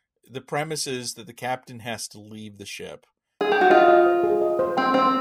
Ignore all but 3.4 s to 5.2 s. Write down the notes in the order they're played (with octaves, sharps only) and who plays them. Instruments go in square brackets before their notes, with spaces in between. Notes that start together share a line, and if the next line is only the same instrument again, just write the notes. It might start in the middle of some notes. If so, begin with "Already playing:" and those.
[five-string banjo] G#4
G4
F#4
[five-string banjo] F4 [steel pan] D#5
[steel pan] D#5
C5
G#4
D#5
C5
[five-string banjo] C4 [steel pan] G5
[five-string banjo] C4 [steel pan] C5